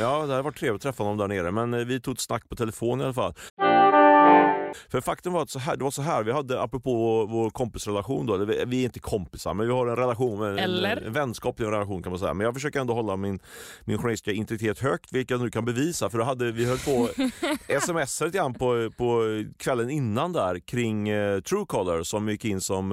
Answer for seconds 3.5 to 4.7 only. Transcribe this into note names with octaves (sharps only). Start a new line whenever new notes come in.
A#2 F3 D4 G4
D4 G4
G2 D3 F3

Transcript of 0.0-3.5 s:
Ja, det hade varit trevligt att träffa honom där nere men vi tog ett snack på telefon i alla fall.